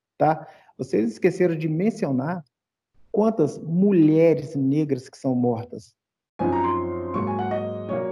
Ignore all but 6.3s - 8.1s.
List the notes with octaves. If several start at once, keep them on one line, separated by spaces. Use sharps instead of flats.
F#2 F3 C4 D#4 G#5
A#5
C6
G#2 F#3 A#3 C#6
G#5
F#5
D#5
A#2 F#3 A#3 C#5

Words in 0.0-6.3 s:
tá? Vocês esqueceram de mencionar quantas mulheres negras que são mortas,